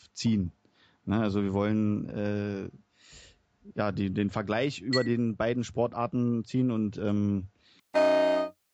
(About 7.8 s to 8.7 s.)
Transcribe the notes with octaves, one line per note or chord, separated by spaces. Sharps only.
F#2 D#4 D#5